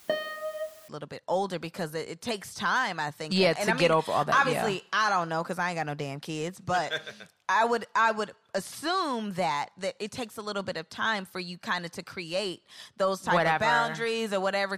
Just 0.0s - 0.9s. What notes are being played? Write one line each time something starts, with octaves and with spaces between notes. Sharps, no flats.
D#5